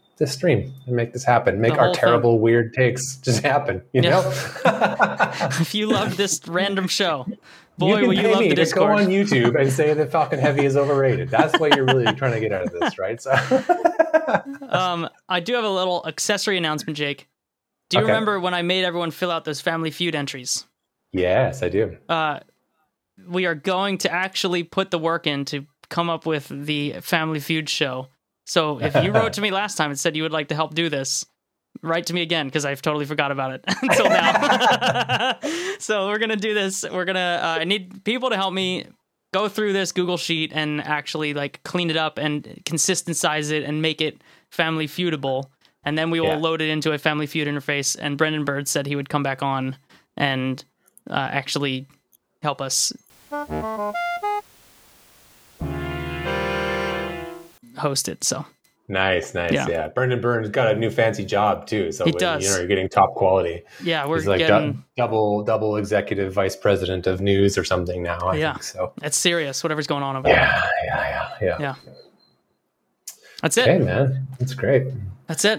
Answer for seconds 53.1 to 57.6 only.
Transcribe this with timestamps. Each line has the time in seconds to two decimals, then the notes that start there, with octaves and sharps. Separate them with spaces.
53.32 D4
53.49 D#2
53.62 A3
53.77 G#3
53.94 F5
54.23 G#4
55.61 D#2 C#3 E3 F4
56.26 G3 A#4 C5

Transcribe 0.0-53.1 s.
this stream and make this happen. Make our whole thing. terrible weird takes just happen. You Yeah. know. if you love this random show, boy, can will you love the to go on YouTube and say that Falcon Heavy is overrated. That's what you're really trying to get out of this, right? So, Um, I do have a little accessory announcement, Jake. Do you Okay. remember when I made everyone fill out those Family Feud entries? yes, I do. uh, we are going to actually put the work in to come up with the Family Feud show. So if you wrote to me last time and said you would like to help do this, write to me again because I've totally forgot about it until now. so we're gonna do this. We're gonna. Uh, I need people to help me go through this Google sheet and actually like clean it up and consistent size it and make it Family Feudable. And then we will Yeah. load it into a Family Feud interface. And Brendan Byrne said he would come back on and uh, actually help us